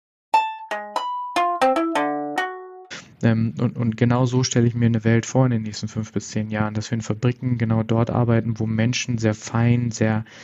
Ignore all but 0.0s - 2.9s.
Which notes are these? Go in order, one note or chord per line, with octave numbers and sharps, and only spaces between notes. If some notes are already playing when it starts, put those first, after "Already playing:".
A5
G#3
B5
F4
C4
E4
D3
F#4